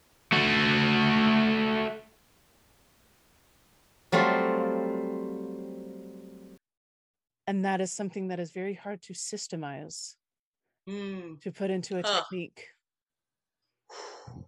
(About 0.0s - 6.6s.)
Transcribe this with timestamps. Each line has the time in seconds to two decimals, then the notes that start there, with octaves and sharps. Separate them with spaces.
0.32 A3 F#4
4.12 F#3 G3 A3 C4 F4